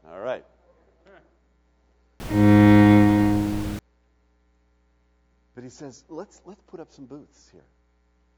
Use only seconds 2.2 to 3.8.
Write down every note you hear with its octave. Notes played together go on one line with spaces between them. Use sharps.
G#2 D#4